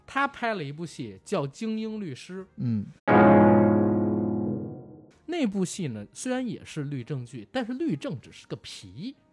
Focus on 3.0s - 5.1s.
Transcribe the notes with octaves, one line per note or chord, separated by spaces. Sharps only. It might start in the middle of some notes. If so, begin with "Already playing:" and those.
E2 G#2 B2 F3 G#3 C#4